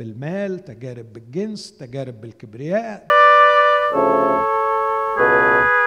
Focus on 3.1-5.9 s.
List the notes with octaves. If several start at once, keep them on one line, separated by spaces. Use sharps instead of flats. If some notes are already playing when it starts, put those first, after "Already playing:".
Already playing: B4 D5
D2 C#3 F3 A3 A4 C#5
C#2 B2 A3 G#4 B4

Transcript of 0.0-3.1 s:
بالمال تجارب بالجنس تجارب بالكبرياء